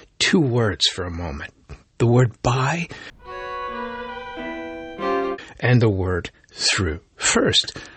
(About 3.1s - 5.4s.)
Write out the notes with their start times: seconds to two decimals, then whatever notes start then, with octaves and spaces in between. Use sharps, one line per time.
3.25 F#4 B4 C#5
3.69 A#3
4.08 G5
4.37 B3 E4
4.98 G3 C#4 F4 G4 C5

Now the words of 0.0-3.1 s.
two words for a moment the word by